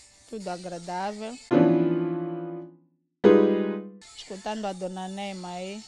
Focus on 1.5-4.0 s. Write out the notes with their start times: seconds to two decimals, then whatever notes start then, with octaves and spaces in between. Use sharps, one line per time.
1.51 E3 F3 B3 C#4 D4 F4
3.24 G3 G#3 D#4 F4 G#4 B4